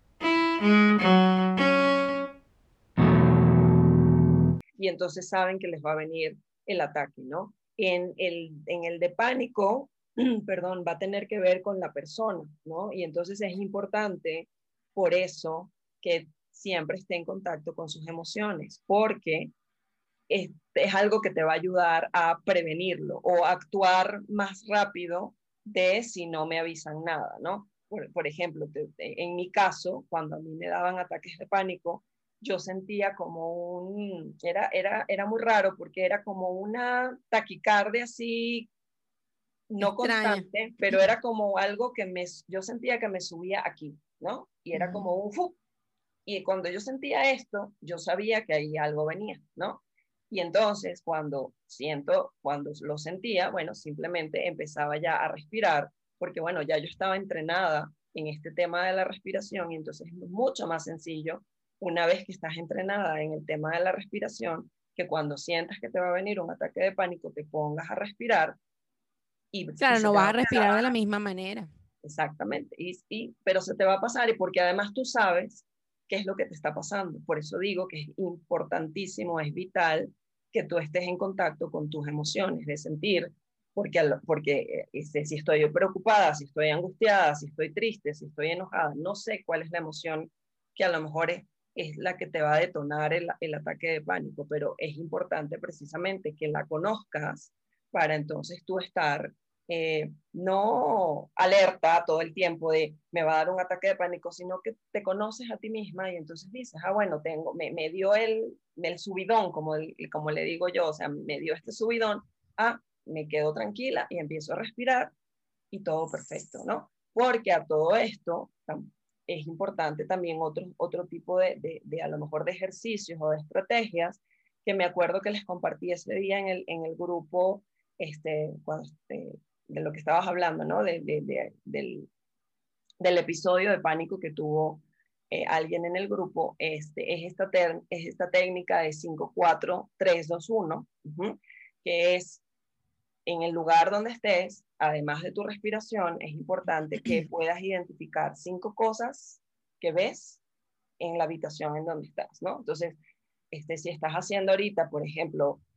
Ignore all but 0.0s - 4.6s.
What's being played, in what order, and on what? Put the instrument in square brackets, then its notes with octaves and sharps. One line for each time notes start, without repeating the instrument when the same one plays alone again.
[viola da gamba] E4
G#3
F#3
C#4
[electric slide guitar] E2 B2 D#3 F#3 A3